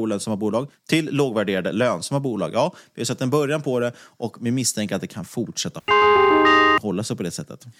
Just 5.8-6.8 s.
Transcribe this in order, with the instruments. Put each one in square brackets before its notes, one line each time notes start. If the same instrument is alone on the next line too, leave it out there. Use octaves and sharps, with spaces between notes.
[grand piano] G#4 [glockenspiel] C6 G6 C7 F7
[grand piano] G#4
G4
D#4
[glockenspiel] D#6 A#6 F7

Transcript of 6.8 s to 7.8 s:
hålla sig på det sättet.